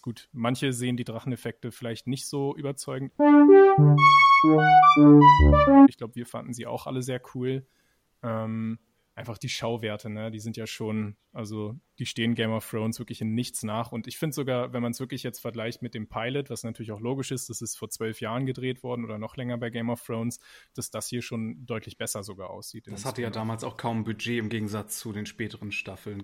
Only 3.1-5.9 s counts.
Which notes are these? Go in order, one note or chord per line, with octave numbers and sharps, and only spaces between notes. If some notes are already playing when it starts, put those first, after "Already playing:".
D4
G4
D3
C#6
D#3
F#5
D6
D3
B5
D2
D5
C#4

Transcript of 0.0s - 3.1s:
Gut, manche sehen die Dracheneffekte vielleicht nicht so überzeugend.